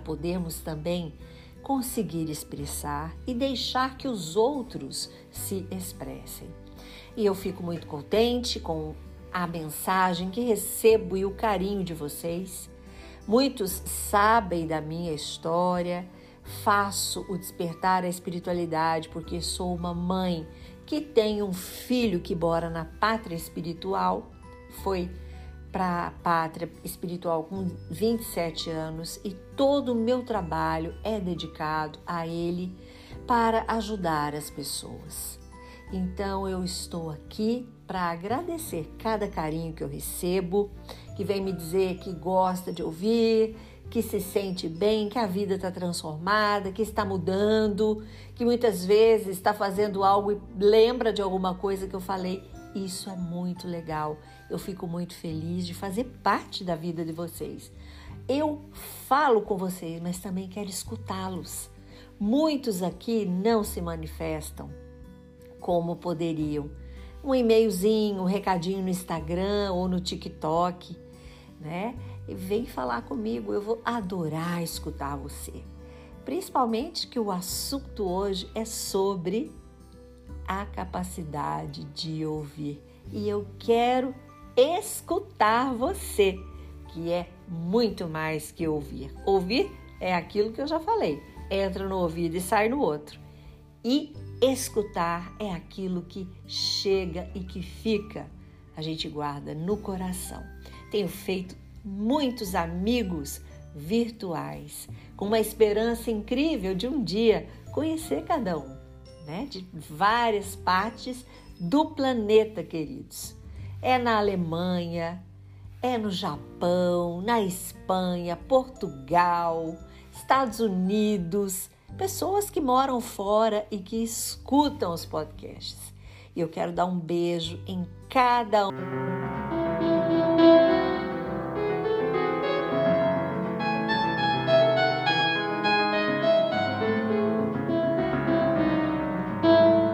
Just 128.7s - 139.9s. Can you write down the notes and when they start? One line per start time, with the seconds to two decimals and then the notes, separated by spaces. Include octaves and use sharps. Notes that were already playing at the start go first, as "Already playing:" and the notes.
Already playing: C3
128.79 F#3
128.92 C3
129.08 F#3
129.23 C#2
129.37 C#2
129.51 C#2 E4
129.66 E3
129.80 C3 E4
129.95 F#3
130.09 E2 E4
130.24 F#3
130.38 C4 E4
130.53 C4
130.67 C#2 F#4
130.83 C4
130.97 C4
131.11 E3
131.26 C2
131.41 E3
131.55 E3 G#4
131.69 F#4
131.84 E3 A4
132.00 C4
132.14 F#4 G#4
132.28 E3
132.43 G#4 C#5
132.58 E3
132.72 C#3 E5
132.86 F#2
133.01 C#3
133.16 E3
133.30 A3
133.46 E3
133.59 A3 G#5
133.75 C#4
133.89 C2 A5
134.04 E3
134.18 C2 G#5
134.33 C3
134.47 D#3 E5
134.61 A4
134.76 D#3 F#5
134.91 A4
135.06 E3 G#5
135.20 E3
135.35 G#3
135.49 D#4
135.64 G#3 G#5
135.79 D#4
135.93 D#4 D#5
136.08 C#3
136.22 E4 E5
136.37 F#3
136.52 G#2 F#5
136.67 C4
136.81 A2 A4
136.96 A3
137.10 A3 G#4
137.25 E3
137.39 C#3
137.55 C#3
137.68 C#3 E4
137.83 C#3
137.97 C#2 F#4
138.13 C#3
138.26 C4 E4
138.41 C#3
138.56 C2 D#4
138.71 F#3
138.85 F#3
138.99 C2
139.14 F#3
139.29 G#2
139.43 A3 E4
139.58 F#3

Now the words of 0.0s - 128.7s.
podermos também conseguir expressar e deixar que os outros se expressem. E eu fico muito contente com a mensagem que recebo e o carinho de vocês. Muitos sabem da minha história, faço o despertar a espiritualidade porque sou uma mãe que tem um filho que mora na pátria espiritual. Foi para a pátria espiritual com 27 anos e todo o meu trabalho é dedicado a ele para ajudar as pessoas. Então eu estou aqui para agradecer cada carinho que eu recebo que vem me dizer que gosta de ouvir, que se sente bem, que a vida está transformada, que está mudando, que muitas vezes está fazendo algo e lembra de alguma coisa que eu falei. Isso é muito legal. Eu fico muito feliz de fazer parte da vida de vocês. Eu falo com vocês, mas também quero escutá-los. Muitos aqui não se manifestam como poderiam. Um e-mailzinho, um recadinho no Instagram ou no TikTok, né? E vem falar comigo, eu vou adorar escutar você. Principalmente que o assunto hoje é sobre a capacidade de ouvir. E eu quero escutar você, que é muito mais que ouvir. Ouvir é aquilo que eu já falei, entra no ouvido e sai no outro. E escutar é aquilo que chega e que fica, a gente guarda no coração. Tenho feito muitos amigos virtuais, com uma esperança incrível de um dia conhecer cada um, né? De várias partes do planeta, queridos. É na Alemanha, é no Japão, na Espanha, Portugal, Estados Unidos, pessoas que moram fora e que escutam os podcasts. E eu quero dar um beijo em cada